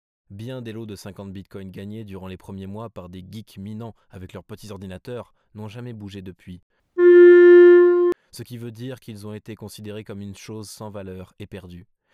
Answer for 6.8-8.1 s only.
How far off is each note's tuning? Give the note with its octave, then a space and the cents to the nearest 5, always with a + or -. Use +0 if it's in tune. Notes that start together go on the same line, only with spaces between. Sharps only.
F4 +15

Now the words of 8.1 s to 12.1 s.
ce qui veut dire qu'ils ont été considérés comme une chose sans valeur et perdue.